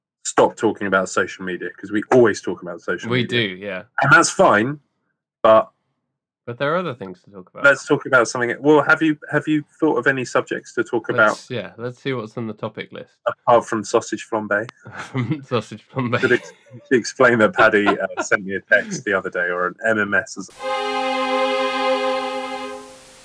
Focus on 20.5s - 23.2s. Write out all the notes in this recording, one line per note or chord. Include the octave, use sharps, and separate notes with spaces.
C4 G#4 C5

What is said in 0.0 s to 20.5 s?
stop talking about social media because we always talk about social We media. do, yeah. and that's fine. But But there are other things to talk about. let's talk about something. Well, have you have you thought of any subjects to talk about Let's- yeah, let's see what's on the topic list. apart from sausage flambe? Sausage flambe. to explain that Paddy uh, sent me a text the other day, or an MMS as